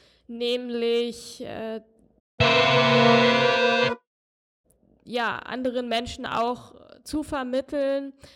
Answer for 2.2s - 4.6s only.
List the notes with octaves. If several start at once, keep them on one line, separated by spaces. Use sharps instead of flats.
A#3 B4 C5 E5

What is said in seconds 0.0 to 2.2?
Nämlich, äh,